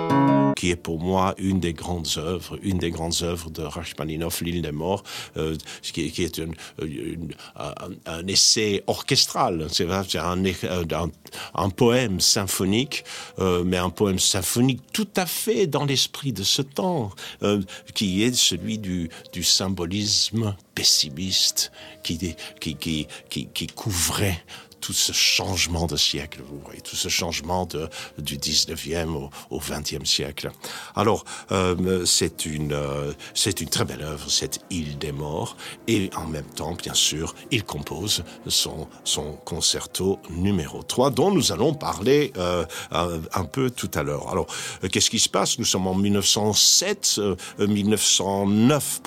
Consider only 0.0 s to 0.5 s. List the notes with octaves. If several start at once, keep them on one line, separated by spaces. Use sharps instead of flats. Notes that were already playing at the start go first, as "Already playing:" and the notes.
Already playing: E3 G#4
C#3
G#3